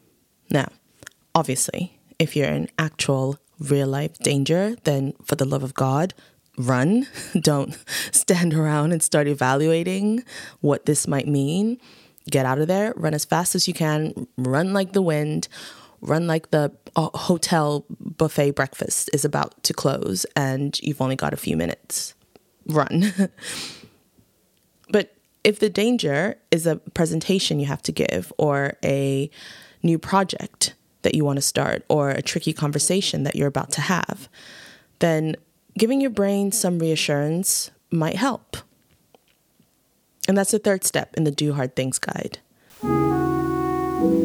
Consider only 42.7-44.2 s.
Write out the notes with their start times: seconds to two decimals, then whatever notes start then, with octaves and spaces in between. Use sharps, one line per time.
42.82 D#2 C#3 E3 G#4
43.11 F#4
43.40 F#4
43.98 G#2 F#3 C#4 E4 B4